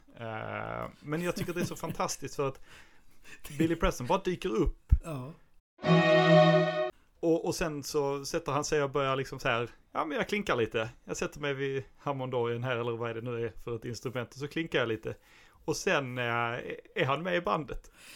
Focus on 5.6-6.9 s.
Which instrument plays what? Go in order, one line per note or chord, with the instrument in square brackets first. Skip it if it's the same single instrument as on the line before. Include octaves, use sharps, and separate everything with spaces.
[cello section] E3 [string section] F#4 D#5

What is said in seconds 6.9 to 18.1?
Och, och sen så sätter han sig och börjar liksom så här, ja men jag klinkar lite. Jag sätter mig vid hammondorgen här eller vad är det nu är för ett instrument och så klinkar jag lite. Och sen äh, är han med i bandet.